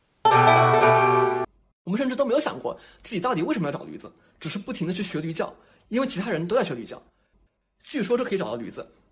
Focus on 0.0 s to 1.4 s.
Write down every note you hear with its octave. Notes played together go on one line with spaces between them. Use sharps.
A4
B2 A3 G4
E4
F#4
A4
B2 A3 G4